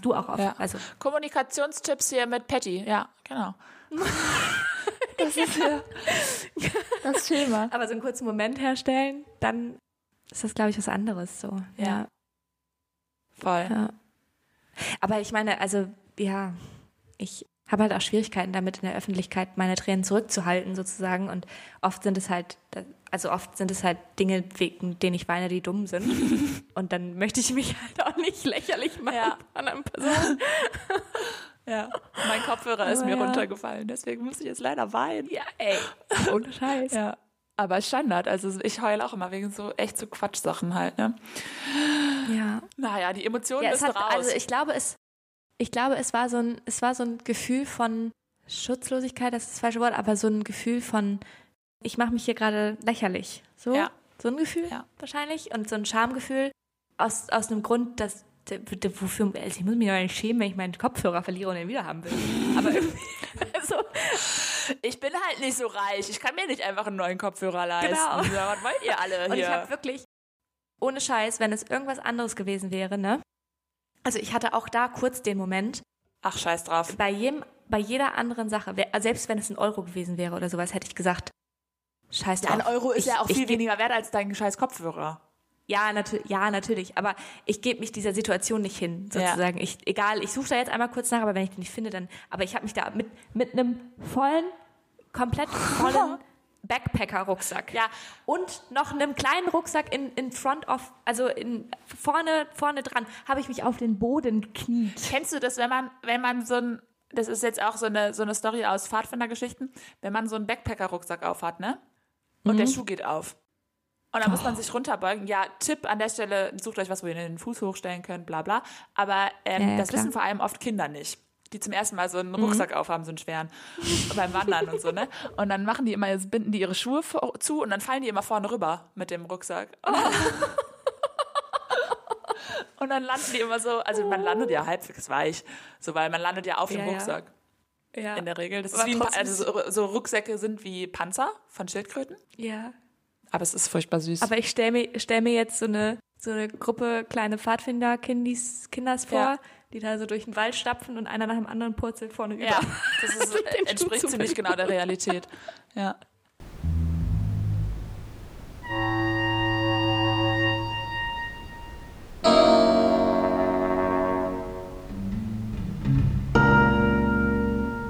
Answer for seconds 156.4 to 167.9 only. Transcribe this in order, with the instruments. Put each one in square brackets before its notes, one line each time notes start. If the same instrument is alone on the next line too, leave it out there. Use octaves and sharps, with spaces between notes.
[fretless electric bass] E2
G#1
[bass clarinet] A2 [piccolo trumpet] A#5
[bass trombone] F#2 [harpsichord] A#3 D#4 E4
[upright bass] G2
A2
D#3 F#3
G#2 C#3
G1 C2
[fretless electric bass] C#2 A#2 [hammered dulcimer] A#4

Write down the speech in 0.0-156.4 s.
du auch auf, ja. also, Kommunikationstipps hier mit Patty. Ja, genau. das ist ja das Thema. aber so einen kurzen Moment herstellen, dann ist das, glaube ich, was anderes, so, Ja. ja. Voll. Ja. Aber ich meine, also ja, ich habe halt auch Schwierigkeiten damit in der Öffentlichkeit meine Tränen zurückzuhalten sozusagen und oft sind es halt also oft sind es halt Dinge wegen denen ich weine, die dumm sind und dann möchte ich mich halt auch nicht lächerlich machen Ja. Person. Ja. Mein Kopfhörer ist Aber mir ja. runtergefallen, deswegen muss ich jetzt leider weinen. Ja, ey, ohne Scheiß. Ja. Aber Standard, also ich heule auch immer wegen so echt so Quatschsachen halt, ne? Ja. Naja, die Emotionen Ja, müssen hat, raus. also ich glaube, es, ich glaube, es war so ein, es war so ein Gefühl von Schutzlosigkeit, das ist das falsche Wort, aber so ein Gefühl von, ich mache mich hier gerade lächerlich. So, Ja. so ein Gefühl Ja. wahrscheinlich und so ein Schamgefühl aus, aus einem Grund, dass, wofür, also ich muss mich doch nicht schämen, wenn ich meinen Kopfhörer verliere und den wieder haben will. Aber irgendwie, also, ich bin halt nicht so reich. Ich kann mir nicht einfach einen neuen Kopfhörer leisten. Genau. Ja, was wollt ihr alle Und ich hier? habe wirklich, ohne Scheiß, wenn es irgendwas anderes gewesen wäre, ne? Also ich hatte auch da kurz den Moment, Ach, scheiß drauf. bei jedem, bei jeder anderen Sache, selbst wenn es ein Euro gewesen wäre oder sowas, hätte ich gesagt, scheiß drauf. Ein Euro ist ich, ja auch viel weniger wert als dein scheiß Kopfhörer. Ja, natürlich, ja, natürlich. Aber ich gebe mich dieser Situation nicht hin, Ja. sozusagen. Ich, egal, ich suche da jetzt einmal kurz nach, aber wenn ich den nicht finde, dann. Aber ich habe mich da mit mit einem vollen, komplett vollen Backpacker-Rucksack. Ja. Und noch einem kleinen Rucksack in, in front of, also in vorne, vorne dran, habe ich mich auf den Boden gekniet. Kennst du das, wenn man, wenn man so ein, das ist jetzt auch so eine, so eine Story aus Pfadfindergeschichten, wenn man so einen Backpacker-Rucksack aufhat, ne? Und der Schuh geht auf. Und dann muss man sich runterbeugen. Ja, Tipp an der Stelle, sucht euch was, wo ihr den Fuß hochstellen könnt, bla bla. Aber ähm, Ja, das klar. wissen vor allem oft Kinder nicht. Die zum ersten Mal so einen Rucksack aufhaben, so einen schweren, beim Wandern und so, ne? Und dann machen die immer, binden die ihre Schuhe vor, zu und dann fallen die immer vorne rüber mit dem Rucksack. Und dann landen die immer so, also man landet ja halbwegs weich, so weil man landet ja auf dem Ja, ja. Rucksack Ja. In der Regel. Das ist wie ein, also so, so Rucksäcke sind wie Panzer von Schildkröten, Ja. aber es ist furchtbar süß. Aber ich stelle mir, stell mir jetzt so eine, so eine Gruppe kleine Pfadfinder-Kindis Kinders vor, Ja. die da so durch den Wald stapfen und einer nach dem anderen purzelt vorne ja, über. das ist, Mit den entspricht ziemlich genau der Realität. Ja.